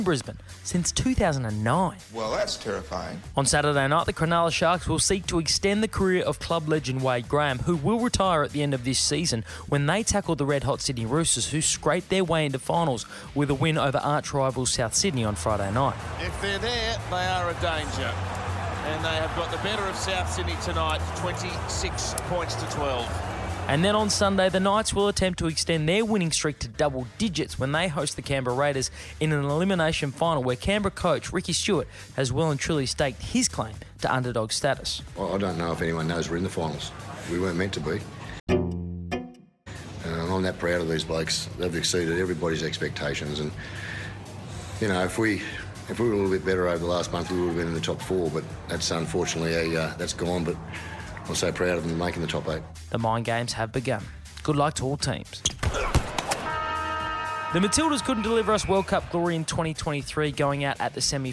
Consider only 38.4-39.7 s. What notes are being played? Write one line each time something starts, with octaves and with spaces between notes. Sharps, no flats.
F2 B2 G#3 B3 D4 F4
F3 B3 F4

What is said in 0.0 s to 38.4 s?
Brisbane since 2009. Well, that's terrifying. On Saturday night, the Cronulla Sharks will seek to extend the career of club legend Wade Graham, who will retire at the end of this season when they tackle the red hot Sydney Roosters, who scraped their way into finals with a win over arch rivals South Sydney on Friday night. If they're there, they are a danger. And they have got the better of South Sydney tonight, 26 points to 12. And then on Sunday, the Knights will attempt to extend their winning streak to double digits when they host the Canberra Raiders in an elimination final where Canberra coach Ricky Stuart has well and truly staked his claim to underdog status. Well, I don't know if anyone knows we're in the finals. We weren't meant to be.